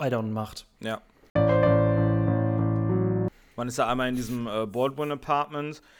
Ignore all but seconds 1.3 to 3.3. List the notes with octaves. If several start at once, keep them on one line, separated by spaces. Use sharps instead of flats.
A1 D5
C5
A1 D5
A1
A1
A1
F#3